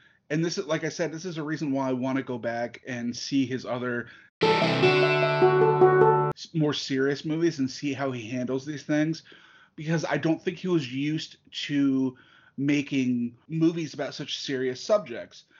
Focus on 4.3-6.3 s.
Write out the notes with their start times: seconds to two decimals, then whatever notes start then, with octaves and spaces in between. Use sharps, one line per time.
4.42 E3 G3 A4
4.62 C3 E3 E5
4.83 D3 F#4
5.03 E5
5.22 E5
5.42 F#4
5.61 A4
5.81 F#4
6.01 A4